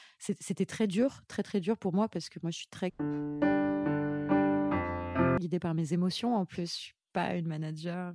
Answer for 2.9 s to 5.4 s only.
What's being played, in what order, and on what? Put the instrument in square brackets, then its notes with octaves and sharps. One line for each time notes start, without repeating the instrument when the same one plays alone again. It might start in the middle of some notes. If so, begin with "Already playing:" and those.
[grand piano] D3
G3 D4
D3
G3 D4
F2
C3 F3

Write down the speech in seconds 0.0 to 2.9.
c'est- c'était très dur, très très dur pour moi parce que moi je suis très